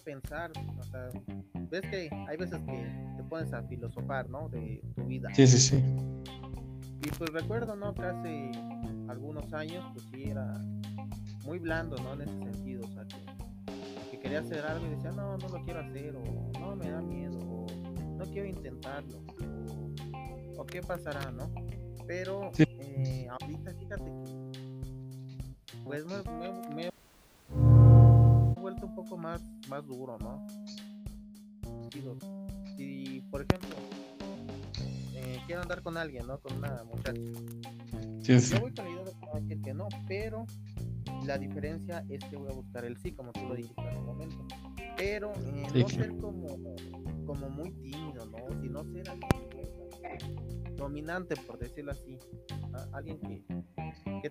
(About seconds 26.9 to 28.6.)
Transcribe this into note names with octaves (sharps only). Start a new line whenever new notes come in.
D2 A#2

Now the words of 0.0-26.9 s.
pensar o sea ves que hay veces que te pones a filosofar no de tu vida. Sí sí sí. Y pues recuerdo no que hace algunos años pues sí era muy blando no en ese sentido o sea que quería hacer algo y decía, no, no lo quiero hacer, o no, me da miedo, o no quiero intentarlo, o, qué pasará, ¿no? Pero eh, ahorita fíjate que pues me, he